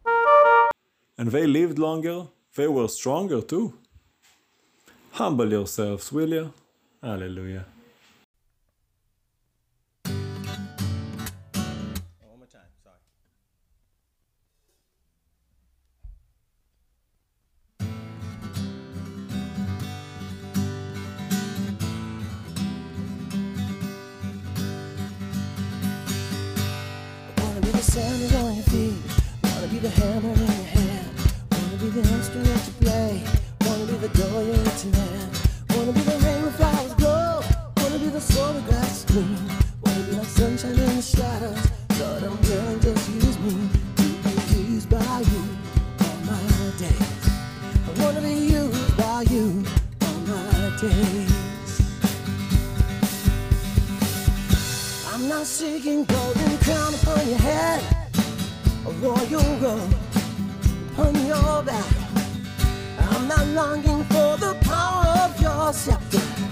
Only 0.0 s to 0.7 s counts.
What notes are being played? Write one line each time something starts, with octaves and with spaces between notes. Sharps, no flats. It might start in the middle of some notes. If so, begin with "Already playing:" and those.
A#4
D5
A#4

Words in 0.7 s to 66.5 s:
And they lived longer, they were stronger too. Humble yourselves, will you? Hallelujah. Hammer in your hand. be the instrument you play. Wanna be the door you enter in. Wanna be the rain where flowers grow. Wanna be the soul of grass green. Wanna be like sunshine in the shadows. Lord, I'm willing, just use me to be used by you on my days. I wanna be used by you on my days. I'm not seeking golden crown upon your head, a royal robe of scepter,